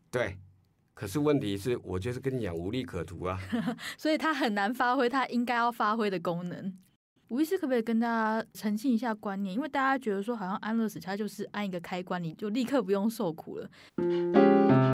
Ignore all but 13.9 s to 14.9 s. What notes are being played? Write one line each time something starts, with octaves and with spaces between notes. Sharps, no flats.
F3
G#3 C#4 G4
C3